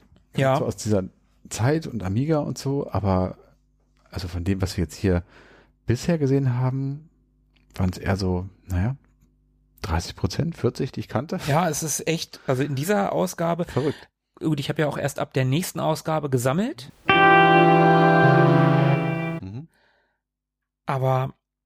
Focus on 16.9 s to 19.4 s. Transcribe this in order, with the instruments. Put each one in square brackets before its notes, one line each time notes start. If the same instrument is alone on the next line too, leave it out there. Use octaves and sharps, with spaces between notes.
[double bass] E3 [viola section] D4 F4 [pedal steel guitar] G4
[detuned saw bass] C#3